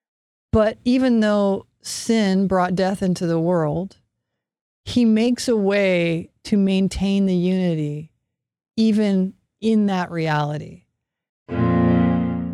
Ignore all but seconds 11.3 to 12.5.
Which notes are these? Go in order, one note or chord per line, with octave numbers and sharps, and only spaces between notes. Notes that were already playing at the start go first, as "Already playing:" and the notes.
F2 A#2